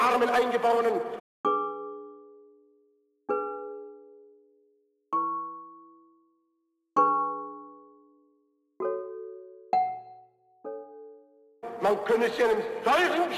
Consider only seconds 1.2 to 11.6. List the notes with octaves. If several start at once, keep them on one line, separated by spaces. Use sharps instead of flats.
D4 G#4 B4 D6
D4 G#4 B4
E4 B4 C#6
D4 G#4 B4 C#6
F#4 A4 C#5
F#5
D4 A4 C#5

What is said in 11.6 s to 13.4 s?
Man könne sie einem solchen